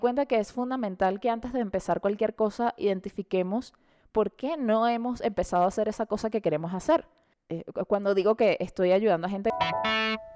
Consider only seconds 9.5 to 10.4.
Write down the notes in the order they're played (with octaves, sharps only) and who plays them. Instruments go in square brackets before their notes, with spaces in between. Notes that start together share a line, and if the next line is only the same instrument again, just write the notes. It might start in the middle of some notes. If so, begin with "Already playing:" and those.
Already playing: [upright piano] E5 F#5 B5
[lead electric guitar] E3 [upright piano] F#5 B5
[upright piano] E5 A5
[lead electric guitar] A3